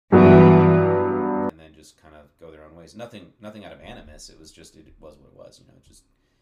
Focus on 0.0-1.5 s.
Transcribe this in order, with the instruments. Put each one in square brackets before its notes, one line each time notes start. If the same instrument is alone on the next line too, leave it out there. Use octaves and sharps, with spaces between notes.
[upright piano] G2 F#3 B3 F#4 B4 [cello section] E3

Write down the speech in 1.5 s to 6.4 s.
and then just kind of go their own ways. Nothing, nothing out of animus. It was just it was what it was, you know, just